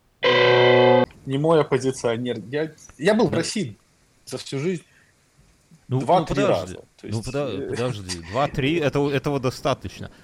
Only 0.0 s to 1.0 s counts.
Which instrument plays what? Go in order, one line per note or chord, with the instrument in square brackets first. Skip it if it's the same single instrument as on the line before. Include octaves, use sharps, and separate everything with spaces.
[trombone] B2 [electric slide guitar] B4 C5